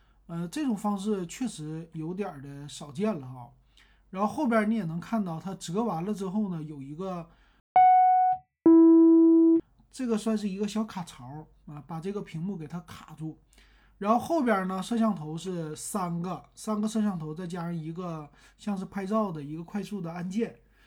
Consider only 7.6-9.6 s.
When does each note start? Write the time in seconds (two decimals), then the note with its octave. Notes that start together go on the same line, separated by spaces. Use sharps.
7.76 F#5
8.66 E4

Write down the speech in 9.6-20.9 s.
这个算是一个小卡槽啊，把这个屏幕给它卡住。然后后边呢，摄像头是三个，三个摄像头再加上一个像是拍照的一个快速的按键。